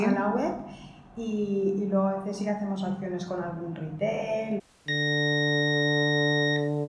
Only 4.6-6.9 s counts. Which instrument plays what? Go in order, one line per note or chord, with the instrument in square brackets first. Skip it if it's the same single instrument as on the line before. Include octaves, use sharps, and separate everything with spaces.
[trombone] D3 [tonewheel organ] A#6